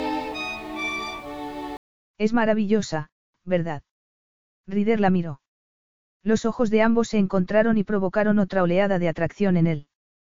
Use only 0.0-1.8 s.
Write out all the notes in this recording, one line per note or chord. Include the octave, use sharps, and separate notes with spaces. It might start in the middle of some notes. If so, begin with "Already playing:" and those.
Already playing: C4 D#4 A4
A3 D#4 F#4 D#6
D6
D4 F#4 A4